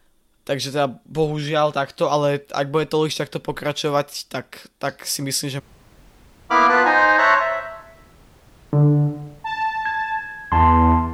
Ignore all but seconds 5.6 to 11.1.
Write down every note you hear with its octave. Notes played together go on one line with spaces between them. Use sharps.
A#3 B3 E4 B5 D6 F6
B3 F4 B4 A5 F#6
D#4 C5 G#5 A#5
C5 C#5 E5 A5 A#5 F#6
E5
D3
A5
G#6
E2 A5 C6